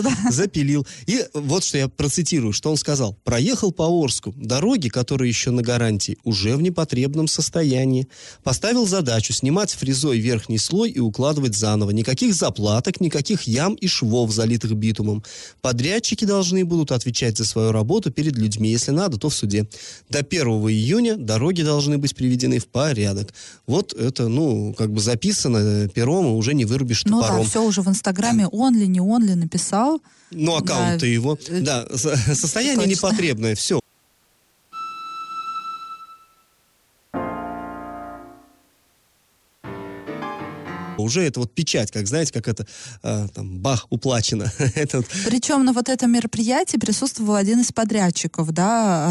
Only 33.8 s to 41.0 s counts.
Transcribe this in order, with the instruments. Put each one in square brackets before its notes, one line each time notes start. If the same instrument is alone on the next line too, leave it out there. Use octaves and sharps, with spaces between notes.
[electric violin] E6
[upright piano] A#1 F2 F4 C5 F5 C6
[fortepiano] A#1 G2 G3
D#3 A3 B3 D4 E4
G4 D5 G#5 C6 D6
G2 A#2 D3 D#3
F#2 F3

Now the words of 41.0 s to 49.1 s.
уже это вот печать, как, знаете, как это, э, там, бах, уплачено. это вот. Причем на вот этом мероприятии присутствовал один из подрядчиков, да,